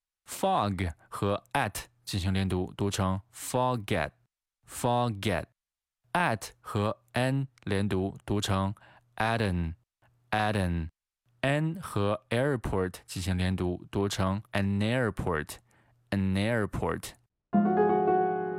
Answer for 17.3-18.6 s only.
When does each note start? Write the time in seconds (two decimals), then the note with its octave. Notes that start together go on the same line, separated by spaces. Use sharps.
17.53 G#2 F3 F4 F5
17.65 F#4 F#5
17.77 G#4 G#5
17.89 F#4 F#5
18.07 F#4 F#5